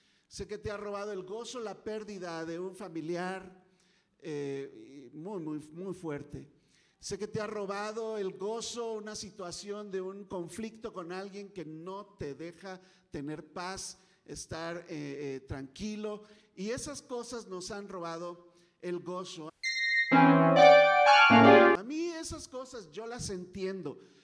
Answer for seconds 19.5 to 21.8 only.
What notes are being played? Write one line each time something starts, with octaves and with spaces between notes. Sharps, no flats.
A#6 C7
E3 C4 C#4
D5 F#5 G5 D6 D7
G#5 A5 C#6 D6 F6 F#6
A2 A#3 C#4 F5
F4 G4 G#4 D5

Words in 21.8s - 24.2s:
A mí esas cosas yo las entiendo.